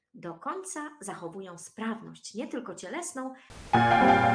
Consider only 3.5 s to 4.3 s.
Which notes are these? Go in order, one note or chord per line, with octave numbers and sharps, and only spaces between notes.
A#2 F#5 G#5
F5 G5
G3 C4
F5 G5